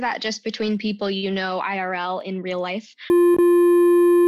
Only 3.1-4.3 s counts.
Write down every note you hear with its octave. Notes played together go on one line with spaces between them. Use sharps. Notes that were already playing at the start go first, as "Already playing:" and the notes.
Already playing: F4
F4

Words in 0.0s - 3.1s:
that just between people you know IRL in real life,